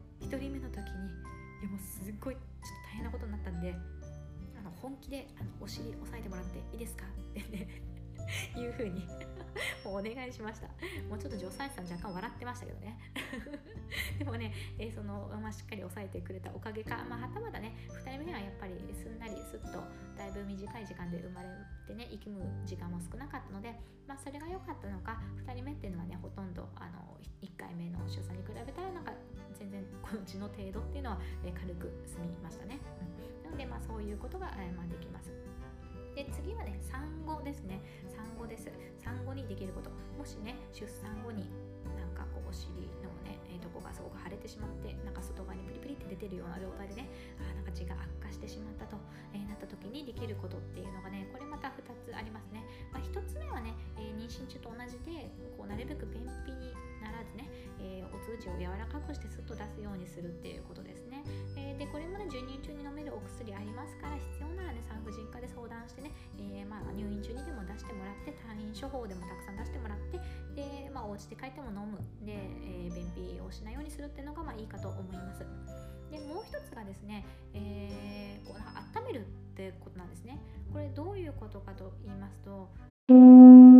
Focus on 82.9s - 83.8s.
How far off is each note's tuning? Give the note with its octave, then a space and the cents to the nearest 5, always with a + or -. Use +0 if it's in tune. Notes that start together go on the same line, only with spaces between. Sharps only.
B3 +40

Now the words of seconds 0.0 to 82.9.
1人目の時に いやもうすっごいちょっと大変なことになったんでの本気であのお尻押さえてもらっていいですか？ってねいう風にもうお願いしました。もうちょっと助産師さん若干笑ってましたけどね。でもね、えー、その、まあ、しっかり抑えてくれたおかげか、まあ、はたまたね2人目はやっぱりすんなりすっと だいぶ短い時間で生まれ てね生きむ時間も少なかったので、まあ、それが良かったのか2人目っていうのはねほとんどあの1回目の出産に比べたらなんか 全然この血の程度っていうのは、えー、軽く済みましたね、うん、なのでまあそういうことが、えーまあ、できます。で次はね産後ですね。産後です。産後にできること。もしね出産後になんかこうお尻のね、えー、とこがすごく腫れてしまってなんか外側にプリプリって出てるような状態でねあなんか血が悪化してしまったと、えー、なった時にできることっていうのがねこれまた2 つありますね、まあ、1つ目はね、えー、妊娠中と同じでこうなるべく便秘にならずね、えー、お通じを柔らかくしてスッと出すようにするっていうことですね、えー、でこれもね授乳中に飲めるお薬ありますから必要ならね産婦人科で相談してね、えー、まあ、入院中にでも出してもらって退院処方でもたくさん出してもらってで、まあ、お家で帰っても飲む。で、え便秘をしないようにするっていうのがまあいいかと思います。でもう一つがですね、えー、こう温めるってことなんですね。これどういうことかと言いますと